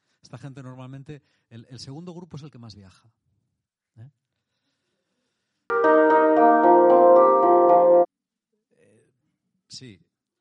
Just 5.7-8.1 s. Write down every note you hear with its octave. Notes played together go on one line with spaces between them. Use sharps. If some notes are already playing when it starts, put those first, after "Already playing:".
Already playing: G4 A#4
D#4
D#4
A#3
F3
C4
G4
F3
F3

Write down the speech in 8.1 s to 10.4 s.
sí,